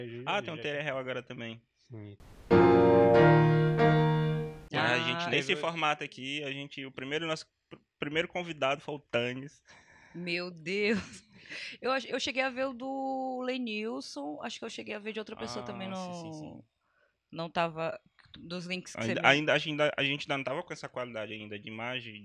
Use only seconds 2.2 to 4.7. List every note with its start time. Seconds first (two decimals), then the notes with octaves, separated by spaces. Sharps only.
2.51 F#2 A#2 F3 A#3
3.14 D#3 A#3 F4
3.78 D#3 A#3